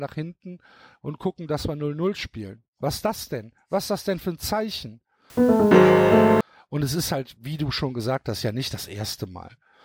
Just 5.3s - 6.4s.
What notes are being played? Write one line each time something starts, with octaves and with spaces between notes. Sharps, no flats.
B3
A3
G#3
G#1 G#2 D#3 F#3 G#3
A3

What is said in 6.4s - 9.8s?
Und es ist halt, wie du schon gesagt hast, ja nicht das erste Mal,